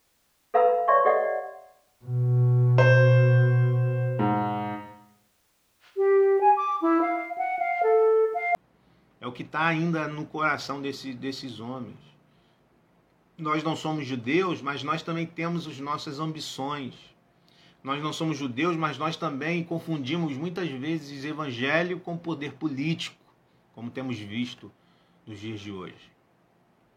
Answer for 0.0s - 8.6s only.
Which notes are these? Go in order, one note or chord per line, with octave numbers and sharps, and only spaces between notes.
A4 B4 F5 A#5 B5 E6
C#5 D5 E5 A5 C6 C#6
G4 A4 D5 D#5 F#5
B2
C5
G#2
G4
G#5
D6
E4
F5
F#5
F5
A4
F5